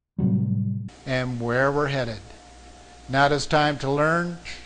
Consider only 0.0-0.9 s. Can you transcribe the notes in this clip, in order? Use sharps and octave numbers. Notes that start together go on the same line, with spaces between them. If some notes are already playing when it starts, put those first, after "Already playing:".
A2 C3 F#3 G3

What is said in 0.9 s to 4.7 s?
and where we're headed. Now it is time to learn